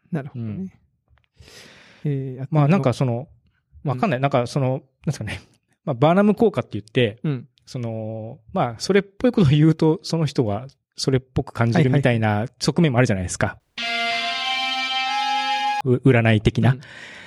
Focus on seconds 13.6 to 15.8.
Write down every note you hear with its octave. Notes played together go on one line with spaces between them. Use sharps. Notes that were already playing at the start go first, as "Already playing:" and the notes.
A#3 F5
C4
G5
G#5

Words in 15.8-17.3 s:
う占い的な。うん